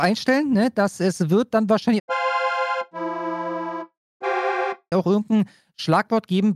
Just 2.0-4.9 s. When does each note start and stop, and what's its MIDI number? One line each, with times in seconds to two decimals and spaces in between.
2.10 2.81 72
2.10 2.81 77
2.10 2.81 80
2.10 2.81 84
2.10 2.81 89
2.94 3.81 53
2.94 3.81 64
4.23 4.72 66
4.23 4.72 67
4.23 4.72 72
4.23 4.72 77
4.23 4.72 79
4.23 4.72 80